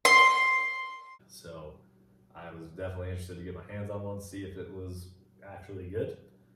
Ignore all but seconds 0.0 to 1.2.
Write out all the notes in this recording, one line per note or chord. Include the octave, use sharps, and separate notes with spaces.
C6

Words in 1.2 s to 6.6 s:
So I was definitely interested to get my hands on one, see if it was actually good.